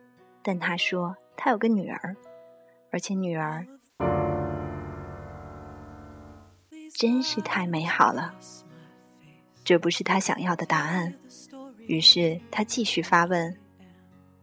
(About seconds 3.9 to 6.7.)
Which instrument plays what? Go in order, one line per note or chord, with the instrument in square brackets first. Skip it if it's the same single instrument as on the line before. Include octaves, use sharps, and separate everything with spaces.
[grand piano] F#1 D2 D3 F#3 F4 D5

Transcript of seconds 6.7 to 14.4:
真是太美好了。这不是他想要的答案。于是他继续发问